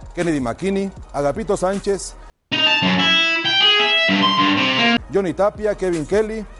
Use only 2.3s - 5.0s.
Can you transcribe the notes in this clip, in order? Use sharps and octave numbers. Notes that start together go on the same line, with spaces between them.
D#4
A5
F#2
E4
G5
G#4
E5
G2
C6
G2
C3
A#3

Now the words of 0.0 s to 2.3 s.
Kennedy McKinney, Agapito Sánchez,